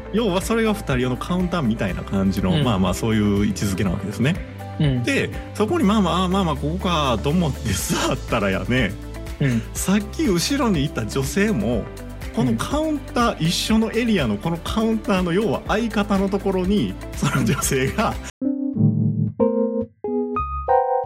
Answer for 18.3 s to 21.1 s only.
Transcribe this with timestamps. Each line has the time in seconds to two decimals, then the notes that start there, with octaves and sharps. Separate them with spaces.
18.42 C4 D4
18.75 A2 D3 D#3 G3 A3
19.40 A3 B3 A#4 C5
20.04 B3 G#4
20.36 C#2 D#6
20.68 B4 C5 F#5 G5 A#5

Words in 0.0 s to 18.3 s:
要はそれが2人用のカウンターみたいな感じの、うん。まあまあそういう位置づけなわけですね。うん。でそこにまあまああまあまあここかと思って座ったらやねうん。さっき後ろにいた女性もこのカウンター、一緒のエリアのこのカウンターの要は相方のところにその女性が